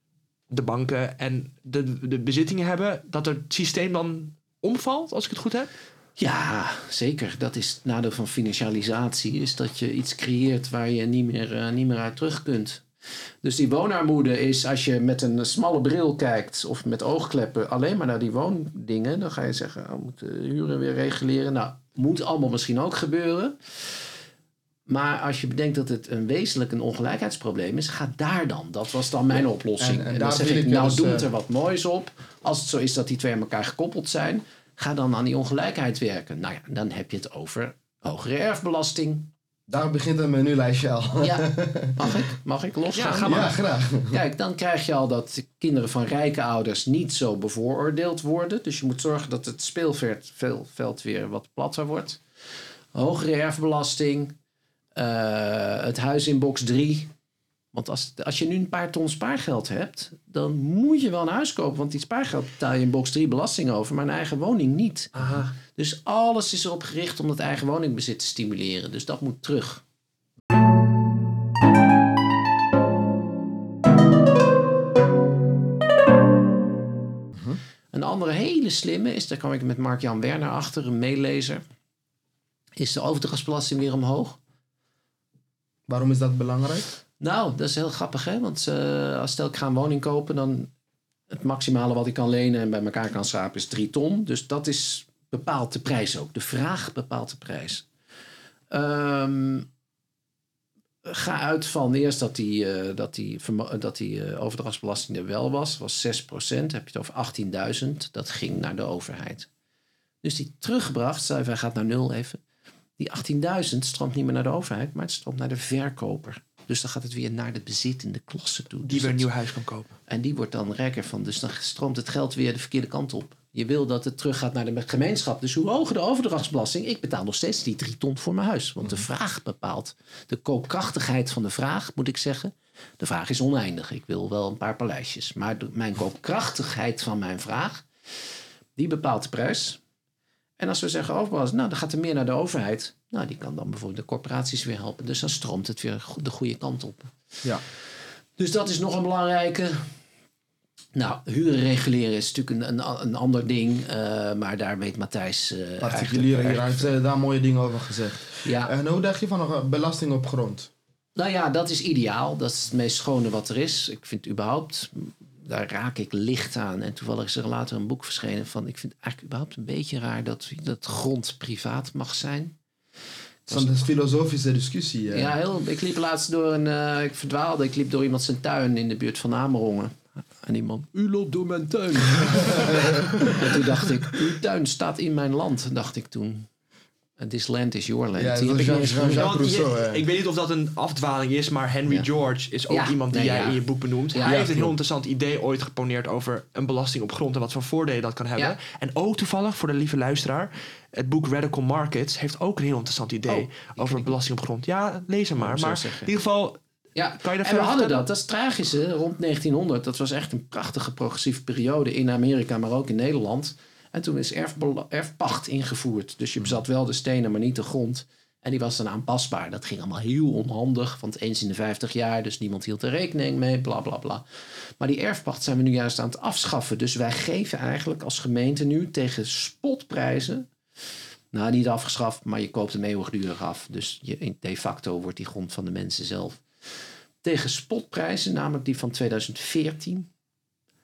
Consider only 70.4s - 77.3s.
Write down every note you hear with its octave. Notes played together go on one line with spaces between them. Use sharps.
A#2 F#3 A3 A5
A#5
A2 E3 G#3 C#4 E4 A5
G5
G#5
B5
A#5
A5
A5
A2 F3 G#3 C#4
C3 D#3 G#3 B3 E4 E5
D#5
D5
C#5
B4
C5
C#3 F#3 B3 B4
D#5
D5
C#5
B2 G3 A#3 D4 C5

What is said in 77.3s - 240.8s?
Een andere hele slimme is, daar kwam ik met Mark-Jan Werner achter, een meelezer. Is de overdrachtsbelasting weer omhoog? Waarom is dat belangrijk? Nou, dat is heel grappig hè. Want eh, als stel ik ga een woning kopen, dan het maximale wat ik kan lenen en bij elkaar kan schrapen is 3 ton. Dus dat is bepaalt de prijs ook. De vraag bepaalt de prijs. Ehm, ga uit van eerst dat die, eh, dat die, vermo- dat die eh, overdrachtsbelasting er wel was. was 6%. Heb je het over 18.000. Dat ging naar de overheid. Dus die teruggebracht, stel hij gaat naar nul even. Die 18.000 stroomt niet meer naar de overheid, maar het stroomt naar de verkoper. Dus dan gaat het weer naar de bezittende klasse toe. Die Dus weer een nieuw huis kan kopen. en die wordt dan rijker van. Dus dan stroomt het geld weer de verkeerde kant op. Je wil dat het teruggaat naar de gemeenschap. Dus hoe hoger de overdrachtsbelasting, ik betaal nog steeds die drie ton voor mijn huis. Want de vraag bepaalt de koopkrachtigheid van de vraag, moet ik zeggen. De vraag is oneindig. Ik wil wel een paar paleisjes. Maar mijn koopkrachtigheid van mijn vraag, die bepaalt de prijs. En als we zeggen overbelasting, nou dan gaat er meer naar de overheid. Nou, die kan dan bijvoorbeeld de corporaties weer helpen. Dus dan stroomt het weer de goede kant op. Ja. Dus dat is nog een belangrijke. Nou, huren reguleren is natuurlijk een, een, een ander ding. eh, maar daar weet Matthijs. eh Particulieren hier, hij eigenlijk- heeft eh, daar mooie dingen over gezegd. Ja, En hoe dacht je van een belasting op grond? nou ja, dat is ideaal. Dat is het meest schone wat er is. Ik vind überhaupt. Daar raak ik licht aan. En toevallig is er later een boek verschenen van. Ik vind het eigenlijk überhaupt een beetje raar dat, dat grond privaat mag zijn. Dat is een filosofische discussie. eh. Ja, heel, ik liep laatst door een. eh, ik verdwaalde. Ik liep door iemand zijn tuin in de buurt van Amerongen. En iemand. U loopt door mijn tuin. en toen dacht ik. Uw tuin staat in mijn land, dacht ik toen. This land is your land. Ja, Die ik je- weet niet of dat een afdwaling is, maar Henry Ja. George is ook Ja, iemand die nee, jij ja. in je boek benoemt. Ja, Hij ja, heeft een heel interessant idee ooit geponeerd over een belasting op grond en wat voor voordelen dat kan hebben. Ja. En ook toevallig voor de lieve luisteraar, het boek Radical Markets heeft ook een heel interessant idee Oh, over belasting op grond. Ja, lees hem maar. Maar in ieder geval, Kan Ja, je daar en we hadden dat. Dat is het tragische. Rond 1900, dat was echt een prachtige progressieve periode in Amerika, maar ook in Nederland. En toen is erfpacht ingevoerd. Dus je bezat wel de stenen, maar niet de grond. En die was dan aanpasbaar. Dat ging allemaal heel onhandig, want eens in de 50 jaar, dus niemand hield er rekening mee, bla bla bla. Maar die erfpacht zijn we nu juist aan het afschaffen. Dus wij geven eigenlijk als gemeente nu tegen spotprijzen. Nou, niet afgeschaft, maar je koopt hem eeuwigdurig af. Dus je, de facto wordt die grond van de mensen zelf. Tegen spotprijzen, namelijk die van 2014.